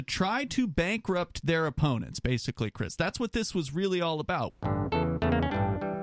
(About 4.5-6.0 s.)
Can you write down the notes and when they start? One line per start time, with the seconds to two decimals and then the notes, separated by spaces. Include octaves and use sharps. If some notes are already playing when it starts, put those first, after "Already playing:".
4.62 A1 G2 D3
4.92 E2 C#3 E3 A4
5.22 E2 C#3 E3 A3
5.32 A#3
5.43 C#4
5.51 A1 G2 E3 G3 D4
5.81 E3 G3